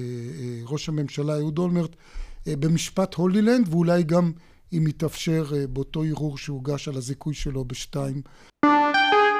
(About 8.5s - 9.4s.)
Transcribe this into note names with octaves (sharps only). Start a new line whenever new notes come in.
D4
G5
G#4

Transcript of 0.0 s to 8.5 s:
ראש הממשלה אהוד אולמרט במשפט הולילנד, ואולי גם אם יתאפשר באותו ערעור שהוגש על הזיכוי שלו בשתיים